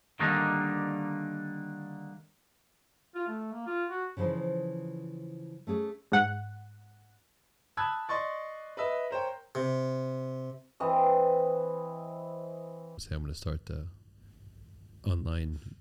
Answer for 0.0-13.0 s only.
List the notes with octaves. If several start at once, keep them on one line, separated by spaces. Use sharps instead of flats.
D3 D#3 G3 A#3 D4 D#4
F4
A3
A#3
F4
F#4
C#3 E3 F3 D#4 C5
A3 C#4 G#4
G#2 F#5
A5 B5 D#6 E6 F#6 G#6
D5 D#5 C6 C#6 A6
B4 D#5 E5
A#4 C5 C#5 G5
C3
E3 C4 D#5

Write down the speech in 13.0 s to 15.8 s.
say, "I'm going to start the online